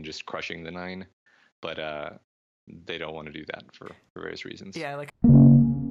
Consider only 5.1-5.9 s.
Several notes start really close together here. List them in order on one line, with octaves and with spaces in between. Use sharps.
A#3 C#3 C#4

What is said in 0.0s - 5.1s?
just crushing the Nine, but uh, they don't want to do that for, for various reasons. Yeah, I like